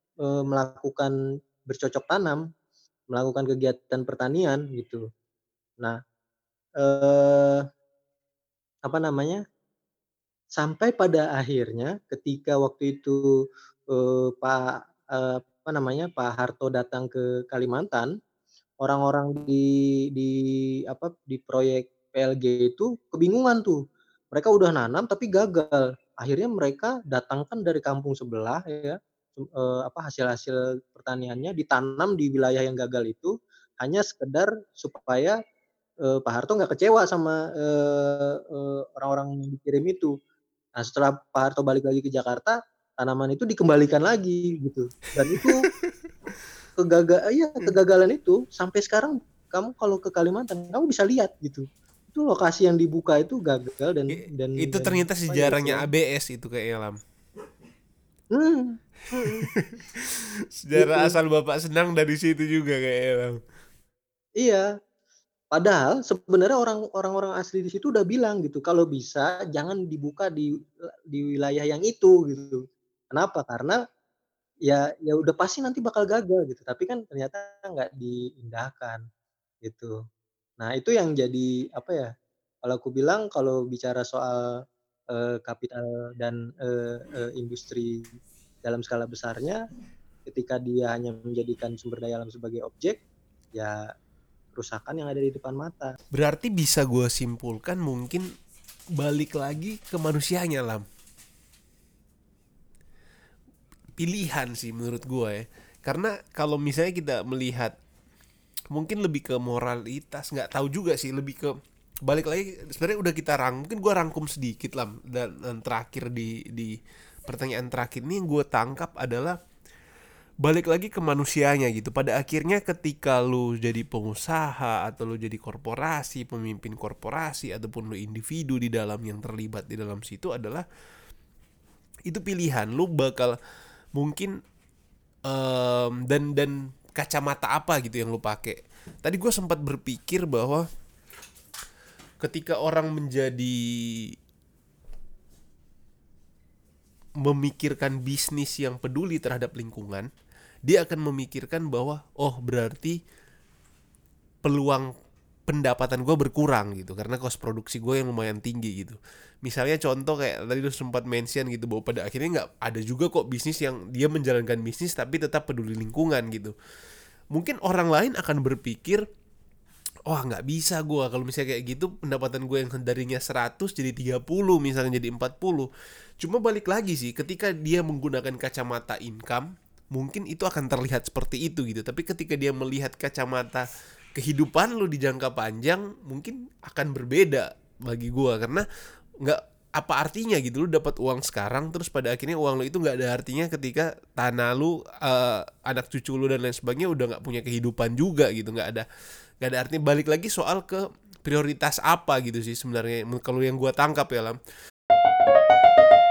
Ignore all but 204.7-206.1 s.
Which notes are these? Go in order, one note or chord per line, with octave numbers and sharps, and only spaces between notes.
F5
F#5
F5
C#5
D#5
F#5
F5
D#5
F5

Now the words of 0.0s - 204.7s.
eee, melakukan bercocok tanam, melakukan kegiatan pertanian gitu. Nah, eee, apa namanya, sampai pada akhirnya ketika waktu itu, eee, Pak, eee, apa namanya, Pak Harto datang ke Kalimantan, orang-orang di di apa, di proyek PLG itu kebingungan tuh. Mereka udah nanam tapi gagal. Akhirnya mereka datangkan dari kampung sebelah ya, eee, apa, hasil-hasil pertaniannya ditanam di wilayah yang gagal itu, hanya sekedar supaya, eee, Pak Harto nggak kecewa sama, eee eee, orang-orang yang dikirim itu. Nah, setelah Pak Harto balik lagi ke Jakarta, tanaman itu dikembalikan lagi gitu, dan itu kegaga iya, kegagalan itu sampai sekarang kamu kalau ke Kalimantan, kamu bisa lihat gitu. Itu lokasi yang dibuka itu gagal dan I dan itu dan ternyata ya sejarahnya istilahnya ABS itu kayaknya, Lam. Hmm. Sejarah Gitu. asal Bapak senang dari situ juga kayaknya, Lam. Iya. Padahal sebenarnya orang orang-orang asli di situ udah bilang gitu, "Kalau bisa jangan dibuka di di wilayah yang itu," gitu. Kenapa? Karena ya ya udah pasti nanti bakal gagal gitu, tapi kan ternyata nggak diindahkan, gitu. Nah, itu yang jadi apa ya, kalau aku bilang kalau bicara soal, eee, kapital dan, eee eee, industri dalam skala besarnya, ketika dia hanya menjadikan sumber daya alam sebagai objek, ya kerusakan yang ada di depan mata. Berarti bisa gua simpulkan mungkin balik lagi ke manusianya, Lam. Pilihan sih menurut gua ya. Karena kalau misalnya kita melihat mungkin lebih ke moralitas, nggak tahu juga sih, lebih ke balik lagi sebenarnya udah kita rang mungkin gua rangkum sedikit Lam dan, dan terakhir di di pertanyaan terakhir ini yang gue tangkap adalah balik lagi ke manusianya gitu. Pada akhirnya ketika lu jadi pengusaha atau lu jadi korporasi, pemimpin korporasi ataupun lu individu di dalam yang terlibat di dalam situ adalah itu pilihan lu bakal mungkin em, dan dan kacamata apa gitu yang lu pakai. Tadi gue sempat berpikir bahwa ketika orang menjadi memikirkan bisnis yang peduli terhadap lingkungan, dia akan memikirkan bahwa oh berarti peluang pendapatan gue berkurang gitu karena kos produksi gue yang lumayan tinggi gitu. Misalnya contoh kayak tadi lu sempat mention gitu bahwa pada akhirnya nggak ada juga kok bisnis yang dia menjalankan bisnis tapi tetap peduli lingkungan gitu. Mungkin orang lain akan berpikir wah nggak bisa gue kalau misalnya kayak gitu pendapatan gue yang darinya 100 jadi 30 misalnya jadi 40 cuma balik lagi sih ketika dia menggunakan kacamata income mungkin itu akan terlihat seperti itu gitu tapi ketika dia melihat kacamata kehidupan lu di jangka panjang mungkin akan berbeda bagi gue karena nggak apa artinya gitu? Lu dapat uang sekarang terus pada akhirnya uang lu itu nggak ada artinya ketika tanah lu eh, anak cucu lu dan lain sebagainya udah nggak punya kehidupan juga gitu. Nggak ada nggak ada artinya. Balik lagi soal ke prioritas apa gitu sih sebenarnya kalau yang gua tangkap ya lam.